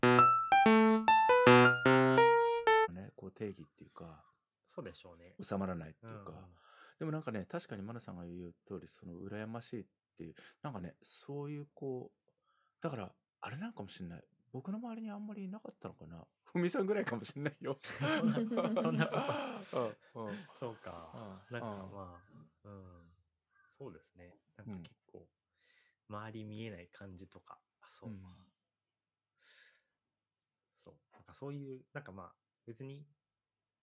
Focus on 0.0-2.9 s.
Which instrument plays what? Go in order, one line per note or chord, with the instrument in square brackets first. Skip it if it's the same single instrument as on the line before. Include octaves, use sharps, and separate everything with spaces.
[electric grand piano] B2
E6
G5
A3
A5
B4
B2
F6
C3
A#4
A4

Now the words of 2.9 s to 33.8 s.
のねこう定義っていうかそうでしょうね。収まらないってうんいうか、でもなんかね確かにマナさんが言う通りその羨ましいっていうなんかねそういうこうだからあれなのかもしれない僕の周りにあんまりいなかったのかな？ふみさんぐらいかもしれないよそんなそんなことうんうん そうか。うんなんかうんまあ、うん。そうですね。なんうんか結構、周り見えない感じとか、あそう。うんそう。なんかそういう、なんかまあ、別に、